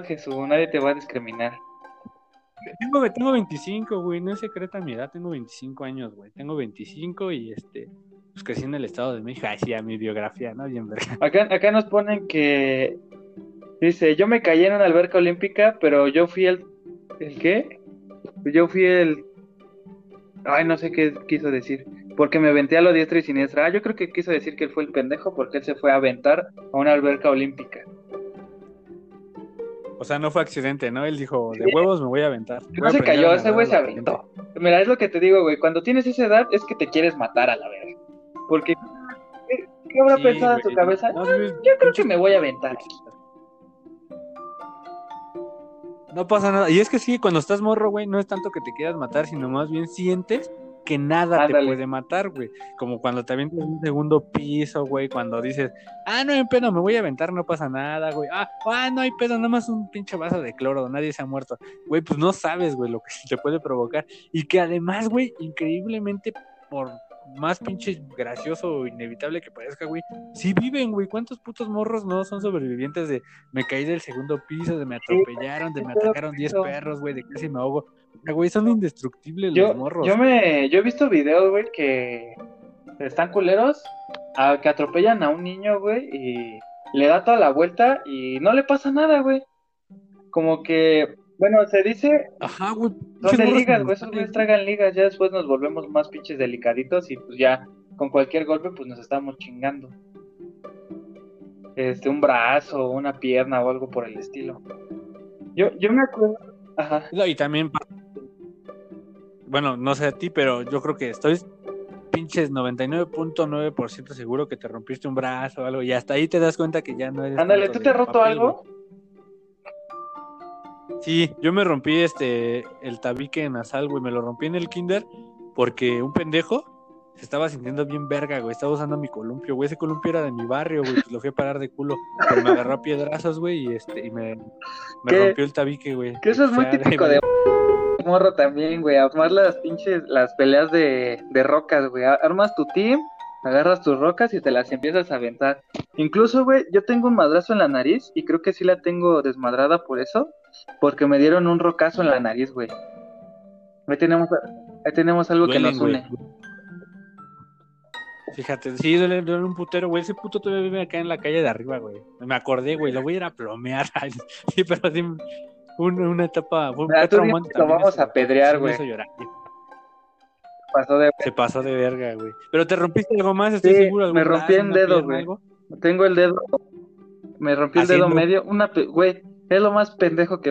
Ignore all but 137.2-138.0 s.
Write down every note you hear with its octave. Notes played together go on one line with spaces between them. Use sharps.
B4
G#4
G#4